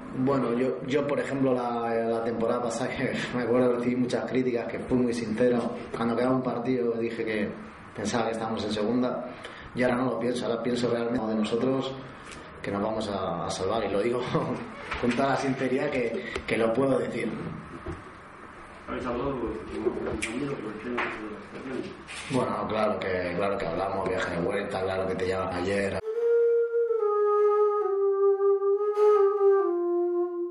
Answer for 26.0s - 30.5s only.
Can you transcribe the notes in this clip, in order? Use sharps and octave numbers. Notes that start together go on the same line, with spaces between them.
A4
A#4
A4
G#4
F#4
G4
G#4
G#4
G4
G#4
G4
F4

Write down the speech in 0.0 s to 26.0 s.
Bueno, yo, yo por ejemplo la, la temporada pasada que me acuerdo recibí muchas críticas, que fui muy sincero, cuando quedaba un partido dije que pensaba que estábamos en segunda y ahora no lo pienso, ahora pienso realmente de nosotros que nos vamos a, a salvar y lo digo con toda la sinceridad que, que lo puedo decir. Bueno, claro que, claro que hablamos, viaje de vuelta, claro que te llaman ayer, a